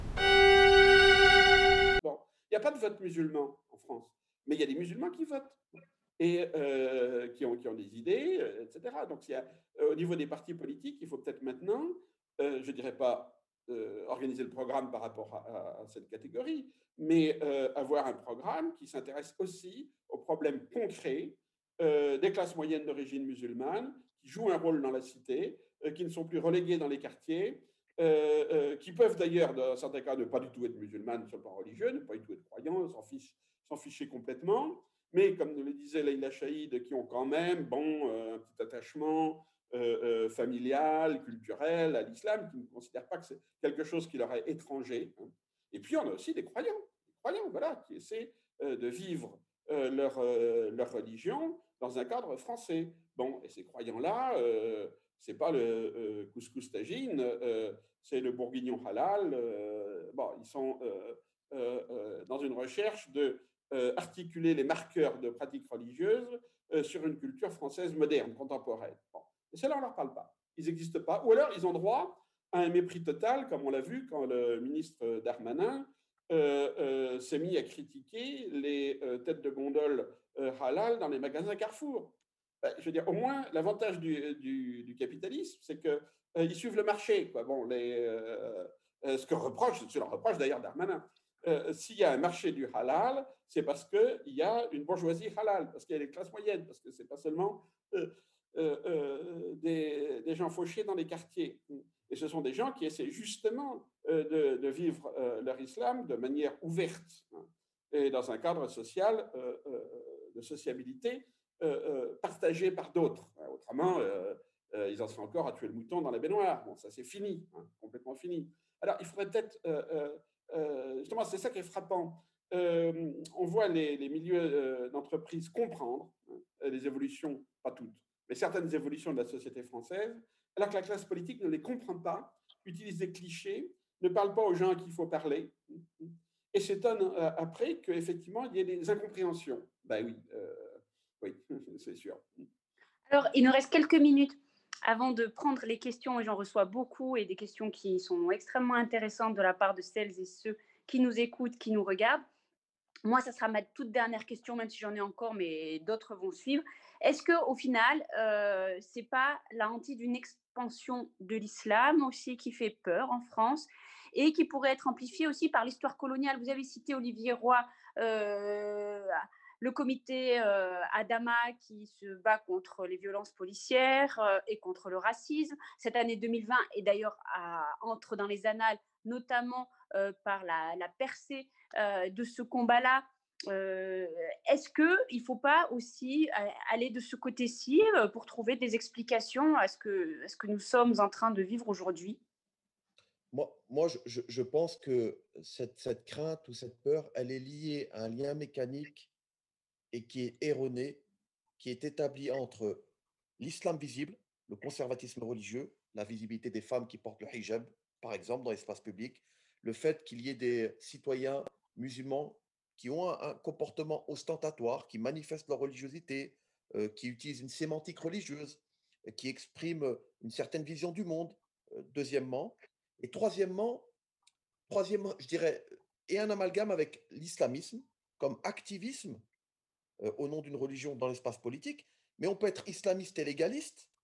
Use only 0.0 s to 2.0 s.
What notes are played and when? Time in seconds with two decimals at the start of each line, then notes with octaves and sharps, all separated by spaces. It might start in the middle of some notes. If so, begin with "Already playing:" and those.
0.18 G4 F#5